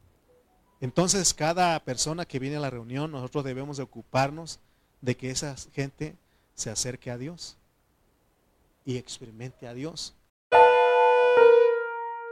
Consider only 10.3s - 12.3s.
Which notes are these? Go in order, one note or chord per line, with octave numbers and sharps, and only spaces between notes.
B4 D#5 F5 A5
A#4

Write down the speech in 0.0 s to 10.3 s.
Entonces, cada persona que viene a la reunión, nosotros debemos de ocuparnos de que esa gente se acerque a Dios y experimente a Dios.